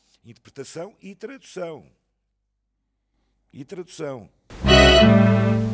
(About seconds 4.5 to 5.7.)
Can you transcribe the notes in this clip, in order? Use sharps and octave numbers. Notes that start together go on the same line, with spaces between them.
C2 C#3 F#4 D#5 E5 F#6
A2 G3 A3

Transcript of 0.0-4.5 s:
Interpretação e tradução. E tradução,